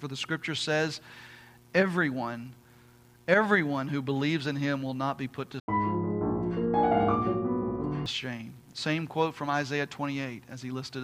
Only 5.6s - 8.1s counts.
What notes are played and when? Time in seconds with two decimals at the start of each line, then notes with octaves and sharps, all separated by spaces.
5.68 G#2 B5
5.86 F3
6.03 G#3
6.21 A#1
6.38 F3
6.57 A#3
6.74 D4 G#5
6.83 F#5
6.91 G#2 F5
7.00 F#5
7.08 A#2 D6
7.26 F#3
7.45 B3
7.62 B1
7.79 D3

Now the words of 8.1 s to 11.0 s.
shame. Same quote from Isaiah 28 as he listed